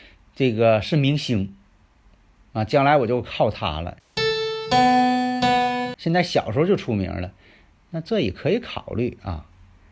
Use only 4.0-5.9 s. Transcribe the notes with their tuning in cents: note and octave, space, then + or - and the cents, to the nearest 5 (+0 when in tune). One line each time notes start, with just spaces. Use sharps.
A4 +5
B3 +25
B3 +0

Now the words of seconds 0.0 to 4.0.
这个是明星啊，将来我就靠他了。